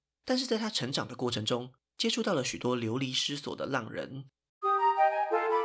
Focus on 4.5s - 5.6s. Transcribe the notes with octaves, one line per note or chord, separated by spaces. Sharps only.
G4 D#6
A#5
D#5 G5
G#5
F4 A4
B5 D6